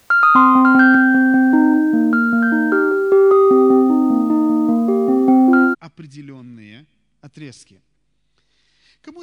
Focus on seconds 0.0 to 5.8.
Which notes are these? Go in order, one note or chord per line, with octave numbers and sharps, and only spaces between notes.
F6
D#6
C4 C6
C4
F6
C4 G6
C4 G6
C4
C4
D#4
D#4
A#3
A#3 F6
A#3
G6
D#4
G4 F6
G4
G4
G4 D#6
C4
C4
D#4
A#3
D#4
A#3
A#3
G4
C4
C4
F4
F6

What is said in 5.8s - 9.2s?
определенные отрезки. Кому